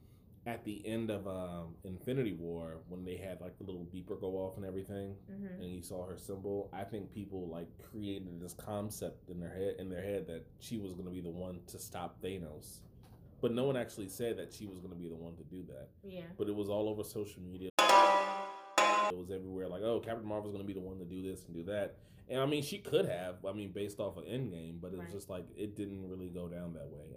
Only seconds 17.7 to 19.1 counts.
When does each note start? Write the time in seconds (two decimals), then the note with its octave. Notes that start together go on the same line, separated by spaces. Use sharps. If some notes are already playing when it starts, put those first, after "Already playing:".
17.79 G#3
17.89 G3
18.78 G#3